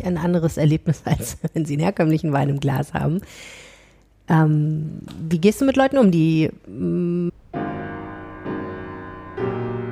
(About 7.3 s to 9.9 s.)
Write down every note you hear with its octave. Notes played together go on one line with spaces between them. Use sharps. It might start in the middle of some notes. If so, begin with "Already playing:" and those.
G#1 F#2 D#3 F4
G#1 F#2 D#3
B1 A#2 F#3 G4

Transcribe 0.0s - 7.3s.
ein anderes Erlebnis, als wenn sie einen herkömmlichen Wein im Glas haben. Ähm, wie gehst du mit Leuten um, die mh,